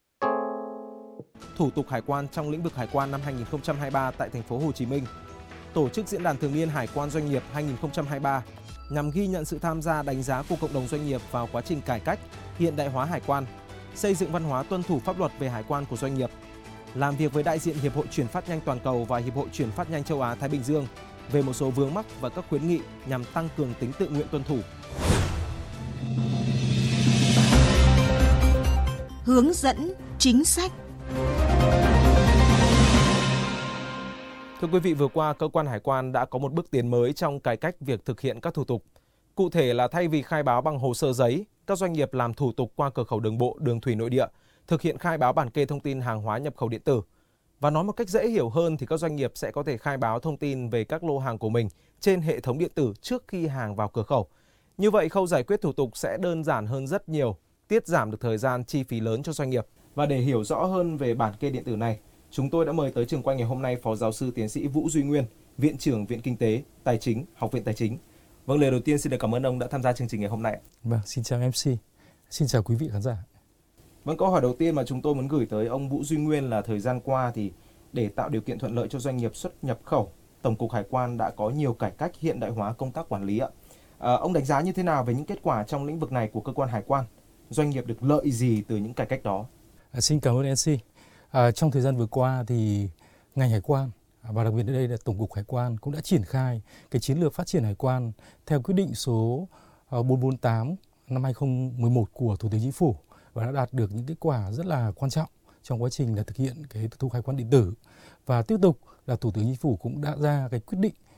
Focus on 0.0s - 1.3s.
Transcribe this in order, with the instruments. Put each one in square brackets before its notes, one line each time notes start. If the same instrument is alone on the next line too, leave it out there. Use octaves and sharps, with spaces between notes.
[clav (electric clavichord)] A3 C4 G#4 C#5